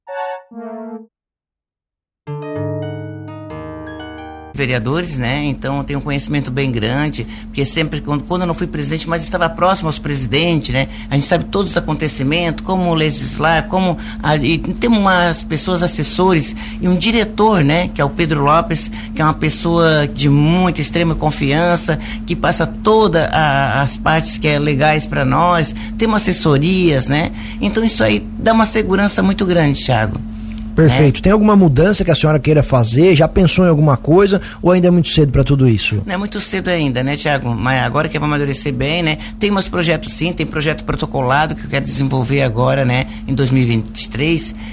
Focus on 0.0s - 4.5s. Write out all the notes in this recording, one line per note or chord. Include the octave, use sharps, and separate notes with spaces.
C#5 F#5 A5 A#5
A3 A#3
D3
D#5
G#2
F#5
D#4
D#2
G#6
F#5
G5